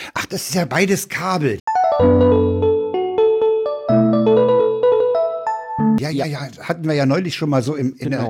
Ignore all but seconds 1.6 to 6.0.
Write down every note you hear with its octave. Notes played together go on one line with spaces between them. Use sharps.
A5
F#5
E5
D5
F#2 F#3 B3 D4 B4
B4
A4
A4
F#4
A4
A4
D5
B2 A3 E4 E5
D5
A4
B4
B4
A4
B4
A4
B4
E5
A5
D3 A3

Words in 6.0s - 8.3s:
Ja, ja, ja, hatten wir ja neulich schon mal so im, in, Genau.